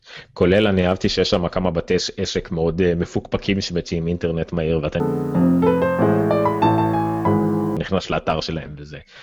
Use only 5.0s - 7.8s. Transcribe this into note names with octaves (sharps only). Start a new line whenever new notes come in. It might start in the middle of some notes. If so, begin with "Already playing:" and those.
Already playing: F2 D3 G#3 B3 A4
F1 F2 C3
A4
B4
C5
A1 A2 G#3
D5
B5
A1 A2 E3 A5
A5
G#5
G#1 G#2 E3 G#3 B5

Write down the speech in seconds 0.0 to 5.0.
כולל אני אהבתי שיש שם כמה בתי עסק מאוד אה, מפוקפקים שמציעים אינטרנט מהיר ואתה